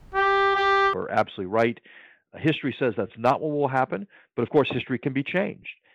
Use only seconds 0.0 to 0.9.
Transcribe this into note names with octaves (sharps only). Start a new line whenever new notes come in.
G4
G4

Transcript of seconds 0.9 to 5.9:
are absolutely right. History says that's not what will happen, but of course, history can be changed,